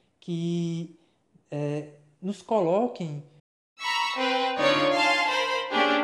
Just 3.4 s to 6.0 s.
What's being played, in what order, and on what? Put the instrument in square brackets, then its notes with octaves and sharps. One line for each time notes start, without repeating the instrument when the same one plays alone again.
[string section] A#5 B5 C#6 E6 B6
C4 B4
D3 D#4 F4 C#5 D5
F5 G#5 A5 C6
A#4 C5 B5
A#3 C#4 D4 G4 G#4